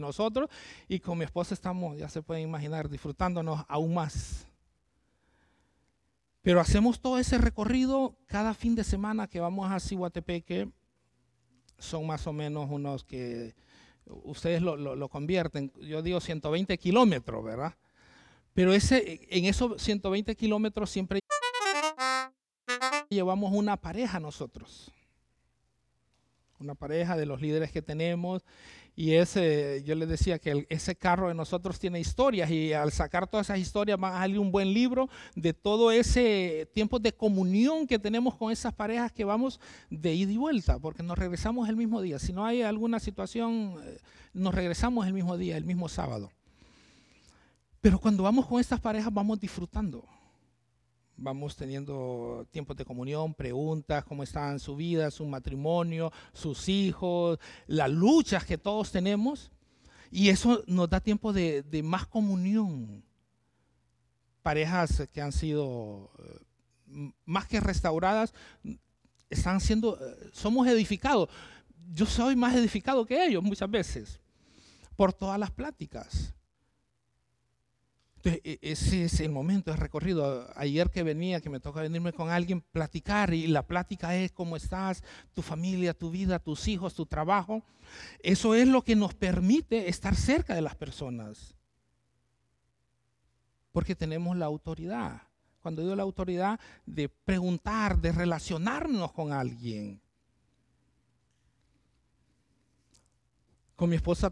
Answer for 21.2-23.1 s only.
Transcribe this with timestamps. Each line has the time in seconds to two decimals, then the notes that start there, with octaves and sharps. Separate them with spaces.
21.31 D5
21.42 B4
21.54 B4
21.60 G#4
21.65 G4
21.74 D4
21.82 D#4
22.00 C4
22.69 B3
22.82 C4
22.92 D4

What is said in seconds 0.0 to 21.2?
nosotros, y con mi esposa estamos, ya se pueden imaginar, disfrutándonos aún más. Pero hacemos todo ese recorrido cada fin de semana que vamos a Cihuatepeque. Son más o menos unos que ustedes lo, convierten, yo digo 120 kilómetros, ¿verdad? Pero ese, en esos 120 kilómetros siempre